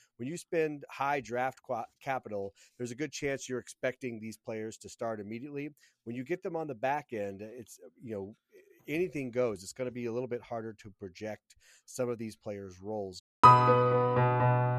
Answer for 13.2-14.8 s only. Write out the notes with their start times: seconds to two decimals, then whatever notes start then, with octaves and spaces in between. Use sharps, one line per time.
13.43 B2 B5 D#6
13.67 B3
13.92 B3
14.16 B2
14.40 B2